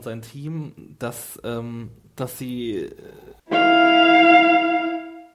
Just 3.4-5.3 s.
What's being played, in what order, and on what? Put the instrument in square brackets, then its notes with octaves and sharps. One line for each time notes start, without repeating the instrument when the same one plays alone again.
[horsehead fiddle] E4 F5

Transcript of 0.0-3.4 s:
sein Team, dass, ähm, dass sie, äh,